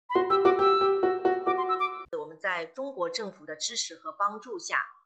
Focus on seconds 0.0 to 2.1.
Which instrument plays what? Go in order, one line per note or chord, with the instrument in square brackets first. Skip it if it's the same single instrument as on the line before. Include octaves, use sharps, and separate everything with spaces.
[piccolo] B5
[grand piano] F#4 [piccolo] C6
[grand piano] G4 [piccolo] E6
[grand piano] F#4 [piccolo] D6
[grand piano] G4 [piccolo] E6
[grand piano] G4
F#4
F#4
[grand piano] F#4 [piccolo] D6
[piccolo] C6
E6
D6